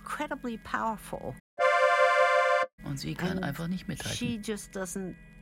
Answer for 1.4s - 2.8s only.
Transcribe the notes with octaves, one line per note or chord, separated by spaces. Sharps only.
C5 D5 F5